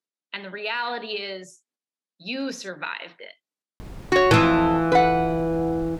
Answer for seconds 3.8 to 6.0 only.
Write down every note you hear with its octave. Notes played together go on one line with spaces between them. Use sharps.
F#4 C#5
F2 E3 F4 A5
B4 F#5